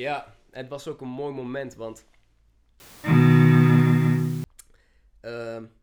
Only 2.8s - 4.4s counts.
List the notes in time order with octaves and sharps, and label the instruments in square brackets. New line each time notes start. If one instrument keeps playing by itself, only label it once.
[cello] B2 D#3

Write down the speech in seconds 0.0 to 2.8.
Ja, het was ook een mooi moment, want